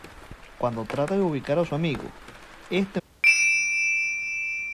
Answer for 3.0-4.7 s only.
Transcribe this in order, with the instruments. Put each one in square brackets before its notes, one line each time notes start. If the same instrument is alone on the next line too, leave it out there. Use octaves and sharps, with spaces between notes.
[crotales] D7 E7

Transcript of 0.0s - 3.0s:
Cuando trata de ubicar a su amigo, este